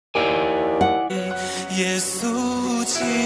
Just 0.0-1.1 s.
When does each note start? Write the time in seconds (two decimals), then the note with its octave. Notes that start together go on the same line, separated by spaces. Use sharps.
0.15 D#2 E4 D5 G#5
0.81 F#5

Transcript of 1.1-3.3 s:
耶稣基